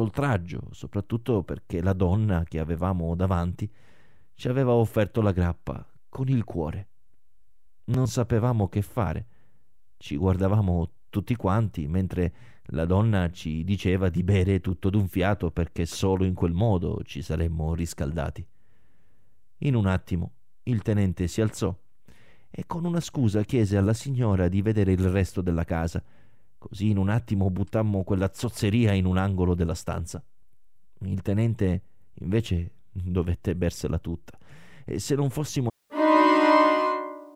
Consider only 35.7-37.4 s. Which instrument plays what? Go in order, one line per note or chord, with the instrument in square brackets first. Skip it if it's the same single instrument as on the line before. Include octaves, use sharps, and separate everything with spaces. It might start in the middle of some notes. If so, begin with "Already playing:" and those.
[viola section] D4 D#4 F#4 B5 C6